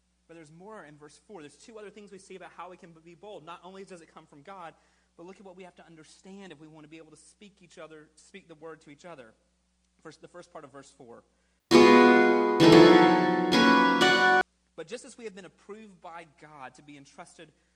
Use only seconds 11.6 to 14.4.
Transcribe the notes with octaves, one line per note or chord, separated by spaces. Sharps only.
G#3 B3 F4 F#4
E3 G3 D#4 A4
F3 F#3 F#4 A4
A#3 C#4 B4
F#4 D5 F#5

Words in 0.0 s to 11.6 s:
But there's more in verse 4. There's two other things we see about how we can be bold. Not only does it come from God, but look at what we have to understand if we want to be able to speak each other, speak the word to each other. First, the first part of verse 4.